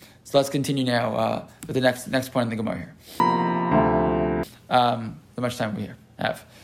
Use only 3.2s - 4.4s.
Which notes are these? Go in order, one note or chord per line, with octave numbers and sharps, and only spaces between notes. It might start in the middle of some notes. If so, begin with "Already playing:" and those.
Already playing: C3 F3 A#3 A#5 B5
D2 C3 F3 A3